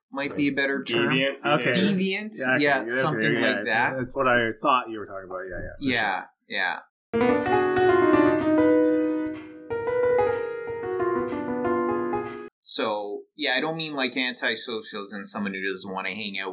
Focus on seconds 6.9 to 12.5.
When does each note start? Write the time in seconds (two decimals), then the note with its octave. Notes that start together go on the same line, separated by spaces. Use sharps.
7.13 A#3
7.21 B3
7.29 D4
7.46 F#4
7.52 G#4
7.76 F#4
7.89 F4
8.02 D#4
8.13 D4
8.26 D#4
8.41 D#4
8.58 B4
9.70 A#4
9.87 B4
10.03 B4
10.11 A#4
10.18 G#4
10.26 A#4
10.67 A#4
10.83 F#4
11.00 F4
11.15 B3
11.32 D4
11.48 B3
11.64 F4
11.89 G#4
12.13 G#4